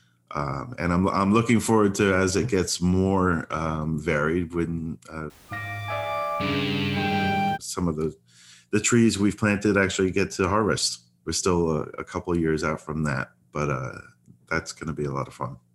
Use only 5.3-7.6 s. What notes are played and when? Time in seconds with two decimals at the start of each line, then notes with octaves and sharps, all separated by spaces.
5.51 G#2 F5 D6 A#6
5.88 D5 E5 G#5
6.40 G2 C#3
6.97 A2 D#3 G#3 G5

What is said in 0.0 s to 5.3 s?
Um, and I'm, I'm looking forward to as it gets more um, varied when uh,